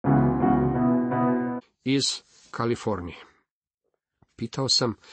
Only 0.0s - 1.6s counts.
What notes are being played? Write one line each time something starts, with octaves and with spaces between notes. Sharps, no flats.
C#2 C#3 E3 B3 F#4
C#2 C#3 E3 B3 F#4
B2 B3 E4
B2 B3 E4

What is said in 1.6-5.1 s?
iz Kalifornije. Pitao sam